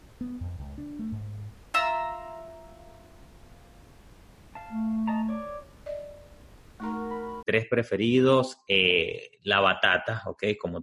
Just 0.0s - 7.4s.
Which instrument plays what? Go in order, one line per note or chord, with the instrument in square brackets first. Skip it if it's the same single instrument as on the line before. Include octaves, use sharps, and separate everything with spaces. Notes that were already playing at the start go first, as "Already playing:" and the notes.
[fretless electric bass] B3
F2
C#2
D4
A3
G#2
[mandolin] F4 E5 A#5 E6
[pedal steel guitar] F5 A5
[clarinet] A3
[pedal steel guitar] D#5 A5 A#5
C#5 D5
[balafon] D5 D#5
[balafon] A3 D#4 C6 [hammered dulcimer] F#4 A#4
[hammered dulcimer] B5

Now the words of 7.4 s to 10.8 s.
tres preferidos, eh, la batata, ¿ok? Como